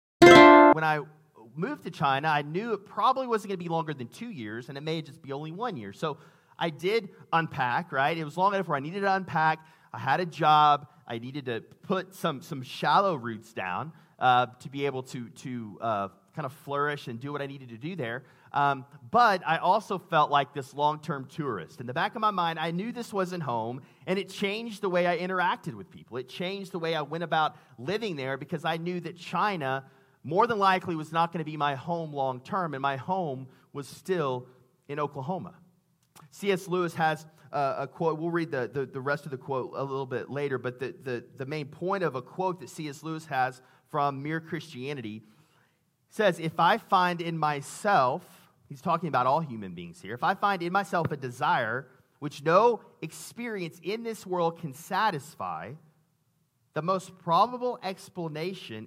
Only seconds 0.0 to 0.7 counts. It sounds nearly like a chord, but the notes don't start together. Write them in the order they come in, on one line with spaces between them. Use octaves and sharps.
F4 C5 E5 D4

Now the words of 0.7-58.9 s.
when I moved to China, I knew it probably wasn't going to be longer than two years, and it may just be only one year. So I did unpack, right? It was long enough where I needed to unpack. I had a job. I needed to put some, some shallow roots down uh, to be able to, to uh, kind of flourish and do what I needed to do there. Um, but I also felt like this long term tourist. In the back of my mind, I knew this wasn't home, and it changed the way I interacted with people. It changed the way I went about living there because I knew that China more than likely was not going to be my home long term, and my home was still in Oklahoma. C.S. Lewis has a quote. We'll read the, the, the, rest of the quote a little bit later, but the, the, the main point of a quote that C.S. Lewis has from Mere Christianity says, If I find in myself, he's talking about all human beings here, if I find in myself a desire which no experience in this world can satisfy, the most probable explanation